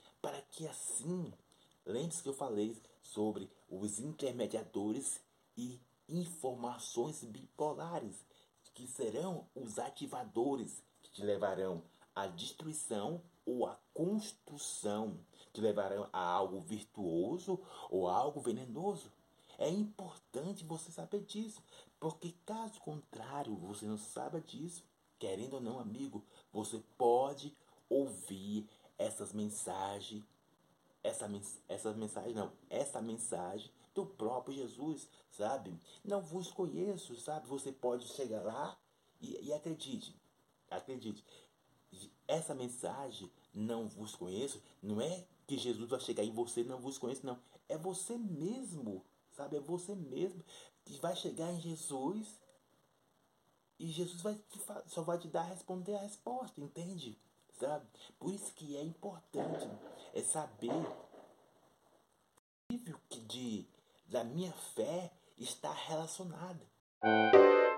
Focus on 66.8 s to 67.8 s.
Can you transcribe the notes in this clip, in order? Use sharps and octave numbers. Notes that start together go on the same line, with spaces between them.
A2 C5 F#5 G5
D4 F#4 G4 A4 B4 C5 D#5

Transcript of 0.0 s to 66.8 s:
Para que assim, lembre-se que eu falei sobre os intermediadores e informações bipolares, que serão os ativadores que te levarão à destruição ou à construção, que levarão a algo virtuoso ou a algo venenoso. É importante você saber disso, porque caso contrário, você não saiba disso, querendo ou não, amigo, você pode ouvir essas mensagens, essa, essa mensagem não, essa mensagem do próprio Jesus, sabe? Não vos conheço, sabe? Você pode chegar lá e, e acredite, acredite, essa mensagem não vos conheço, não é que Jesus vai chegar em você não vos conheço, não. É você mesmo, sabe? É você mesmo que vai chegar em Jesus e Jesus vai te, só vai te dar responder a resposta, entende? sabe? Por isso que é importante é saber que de, da minha fé está relacionada.